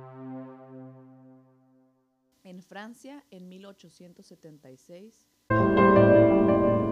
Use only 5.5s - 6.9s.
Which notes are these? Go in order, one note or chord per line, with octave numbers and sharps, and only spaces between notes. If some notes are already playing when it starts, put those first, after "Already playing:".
Already playing: A2 C5
G3
G3 C5
A2 D5
A2
G3
G3 D5
A2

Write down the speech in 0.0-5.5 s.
En Francia, en 1876,